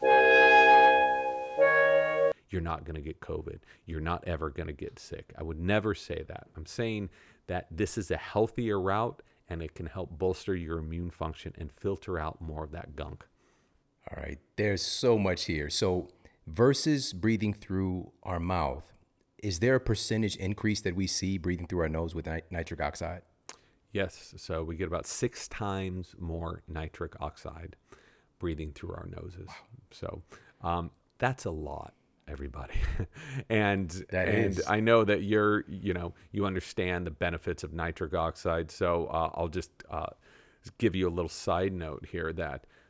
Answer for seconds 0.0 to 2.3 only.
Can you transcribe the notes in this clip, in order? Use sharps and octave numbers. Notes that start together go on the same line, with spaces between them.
C2 C5 G#5
D#3 A#4 C#5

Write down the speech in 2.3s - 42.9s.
you're not going to get COVID. You're not ever going to get sick. I would never say that. I'm saying that this is a healthier route and it can help bolster your immune function and filter out more of that gunk. All right, there's so much here. So, versus breathing through our mouth, is there a percentage increase that we see breathing through our nose with nit- nitric oxide? Yes, so we get about six times more nitric oxide breathing through our noses. So um, that's a lot, everybody. and That and is. I know that you're, you know, you understand the benefits of nitric oxide. So uh, I'll just uh, give you a little side note here that